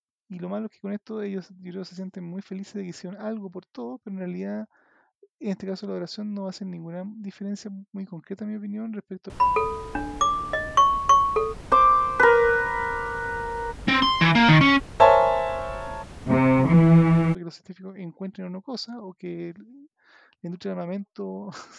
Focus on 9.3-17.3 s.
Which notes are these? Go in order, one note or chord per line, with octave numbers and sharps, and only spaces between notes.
B5
A4
D4
D6
D#5
C#6
C#6
A4
C5 D6
A#4 B4
C4
C6
E3
A#3
D#3
C#4
A#4 C5 C#5 E5 G#5 A5
C3
E3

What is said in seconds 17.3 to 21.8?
a que los científicos encuentren o no cosas o que la industria del armamento